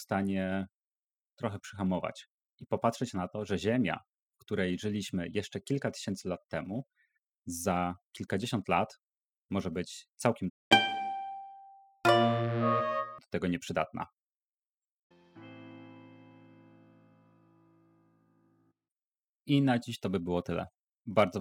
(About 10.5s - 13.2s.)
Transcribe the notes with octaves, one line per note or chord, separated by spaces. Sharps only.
G5
A#2 F4 B4 D5
C#5 D#5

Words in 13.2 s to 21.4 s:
do tego nieprzydatna. I na dziś to by było tyle. Bardzo